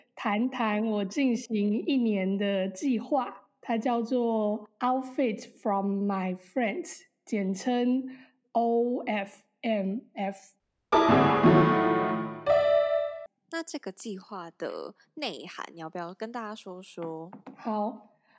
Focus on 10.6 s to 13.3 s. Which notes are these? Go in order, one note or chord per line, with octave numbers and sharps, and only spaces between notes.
E4 A#4 A5 D6 D#6
C2 A2 D3 C4 G#4
A2 D#3 F3 F#3 A3
D5 E5